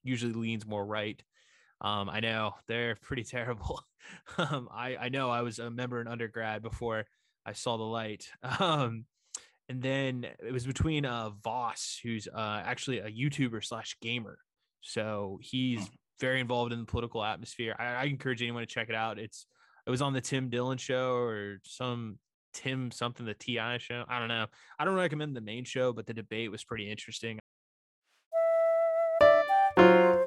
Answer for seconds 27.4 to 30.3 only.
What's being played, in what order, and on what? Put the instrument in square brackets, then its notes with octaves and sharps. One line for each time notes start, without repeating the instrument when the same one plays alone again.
[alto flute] E5
[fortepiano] D5 [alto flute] E5
[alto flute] G5
[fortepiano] F#3 F4 [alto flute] C5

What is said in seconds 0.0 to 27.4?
usually leans more right. Um, I know they're pretty terrible. um, I, I know I was a member in undergrad before I saw the light. Um, and then it was between uh, Vaush, who's uh, actually a YouTuber slash gamer. So he's hmm. very involved in the political atmosphere. I, I encourage anyone to check it out. It's it was on the Tim Dillon show or some Tim something the TI show. I don't know. I don't recommend the main show, but the debate was pretty interesting.